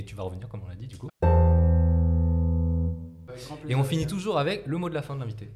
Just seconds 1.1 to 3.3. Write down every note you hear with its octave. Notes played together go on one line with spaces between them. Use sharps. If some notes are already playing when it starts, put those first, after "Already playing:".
E2 C5 A5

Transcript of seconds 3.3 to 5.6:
Avec grand Et on finit toujours avec le mot de la fin de l'invité.